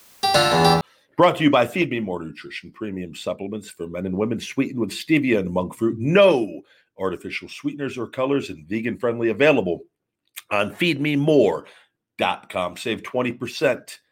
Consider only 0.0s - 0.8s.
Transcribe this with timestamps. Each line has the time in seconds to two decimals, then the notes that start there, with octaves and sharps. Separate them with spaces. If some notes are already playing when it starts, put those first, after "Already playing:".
0.23 G4
0.34 D3 D4 F4
0.52 E2
0.65 G4